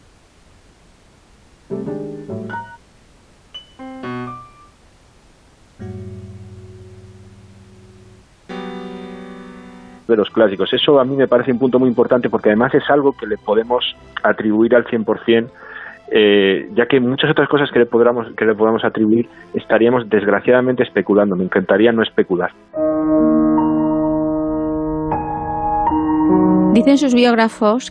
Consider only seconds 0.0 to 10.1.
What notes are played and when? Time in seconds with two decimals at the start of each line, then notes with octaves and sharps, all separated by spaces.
1.70 C3 G3 A3
1.86 D#3 G#3 D4 G4
2.28 A2 F#3 G3
2.50 A#5 F#6
3.54 F#7
3.79 C4
4.03 B2
4.27 D6
5.79 F#2 A2 G3 F#4
8.49 F#3 G3 B3 G4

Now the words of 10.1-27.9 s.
de los clásicos. Eso a mí me parece un punto muy importante porque además es algo que le podemos atribuir al 100%, eh, ya que muchas otras cosas que le, podamos, que le podamos atribuir estaríamos desgraciadamente especulando. Me encantaría no especular. Dicen sus biógrafos